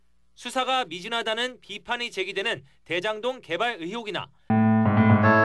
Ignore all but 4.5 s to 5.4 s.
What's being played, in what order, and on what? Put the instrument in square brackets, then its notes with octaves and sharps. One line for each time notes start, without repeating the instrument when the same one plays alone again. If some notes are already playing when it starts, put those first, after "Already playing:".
Already playing: [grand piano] A2
G#2
A2
G#2
[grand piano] A2 [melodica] E4 A4 C#5